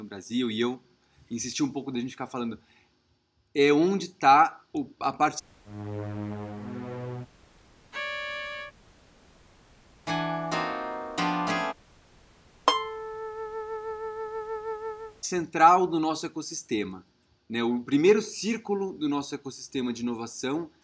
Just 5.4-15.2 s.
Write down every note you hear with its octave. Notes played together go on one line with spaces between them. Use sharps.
G#2
B2
C#5 D5
E3 D4 F#5 G#5
A#3 C4 D#4 F4 F#4
F3 B3 D4 F4 G4
A3 C#4 G4 G#4
A4 C6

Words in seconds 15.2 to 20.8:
central do nosso ecossistema. Né? O primeiro círculo do nosso ecossistema de inovação